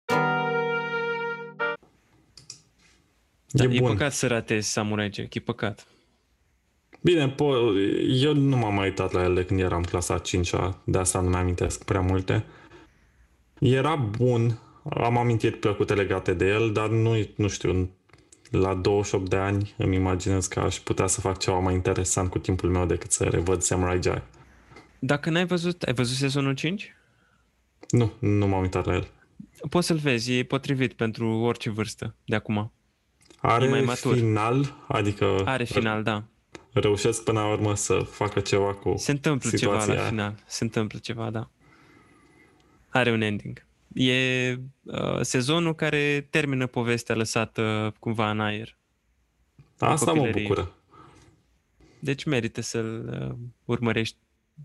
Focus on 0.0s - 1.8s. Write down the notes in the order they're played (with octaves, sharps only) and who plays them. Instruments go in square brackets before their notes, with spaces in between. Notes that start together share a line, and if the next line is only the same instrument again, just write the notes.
[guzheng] D#3 G3 B3 [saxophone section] A#4
[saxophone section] D4 A4 A#4